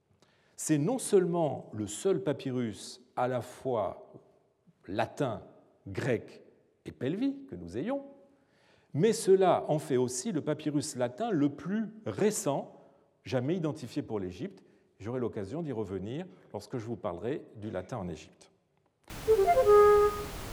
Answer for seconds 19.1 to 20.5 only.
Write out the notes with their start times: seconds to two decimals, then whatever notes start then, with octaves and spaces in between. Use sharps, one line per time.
19.28 A4
19.37 G4
19.46 F5
19.55 C5
19.65 G#4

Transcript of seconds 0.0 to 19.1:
c'est non seulement le seul papyrus à la fois latin, grec et pelvi que nous ayons, mais cela en fait aussi le papyrus latin le plus récent jamais identifié pour l'Égypte. J'aurai l'occasion d'y revenir lorsque je vous parlerai du latin en Égypte.